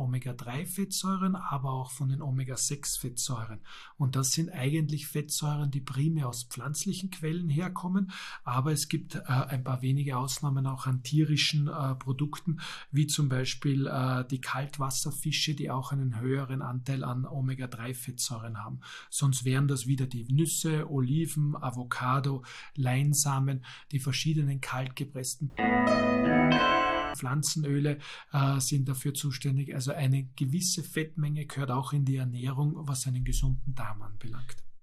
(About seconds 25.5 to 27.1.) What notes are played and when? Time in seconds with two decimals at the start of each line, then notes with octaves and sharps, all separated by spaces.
25.59 A2 B3
25.87 D#5
26.25 D#2 E4 F#5
26.52 D3 C5 F#6